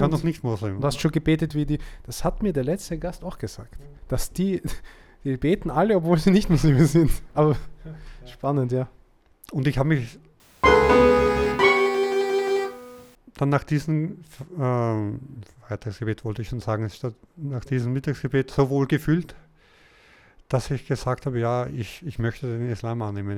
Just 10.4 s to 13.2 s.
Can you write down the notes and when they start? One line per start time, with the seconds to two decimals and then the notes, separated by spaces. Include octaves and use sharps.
10.64 C#2 G#4 A4 B4 C6
10.89 B3
11.59 G4 B5 C#6